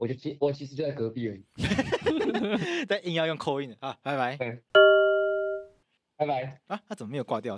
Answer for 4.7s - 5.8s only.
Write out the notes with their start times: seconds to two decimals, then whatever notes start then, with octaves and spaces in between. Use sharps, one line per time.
4.75 G4 D#5 F6 F#7